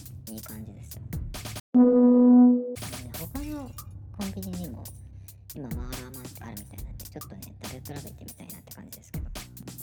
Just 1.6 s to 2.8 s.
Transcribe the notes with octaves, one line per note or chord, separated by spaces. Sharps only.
B3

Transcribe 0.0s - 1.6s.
いい感じですよ。